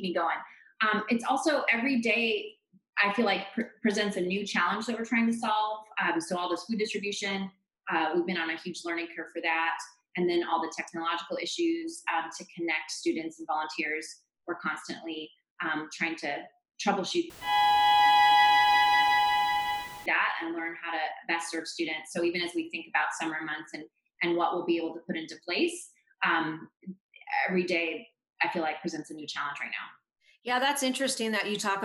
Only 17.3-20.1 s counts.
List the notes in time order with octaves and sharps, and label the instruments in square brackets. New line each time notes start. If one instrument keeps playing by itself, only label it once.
[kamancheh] G#5 B5